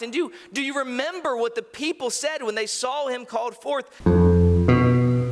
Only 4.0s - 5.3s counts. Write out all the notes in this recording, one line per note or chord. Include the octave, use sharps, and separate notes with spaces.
F2
B2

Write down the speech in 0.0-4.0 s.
And do, do you remember what the people said when they saw him called forth